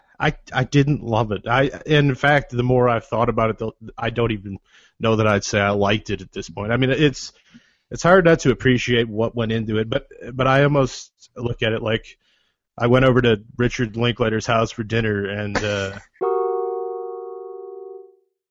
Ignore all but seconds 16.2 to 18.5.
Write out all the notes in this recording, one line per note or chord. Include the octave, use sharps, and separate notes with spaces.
F#4 G4 A#4 F#5 C#6 D#6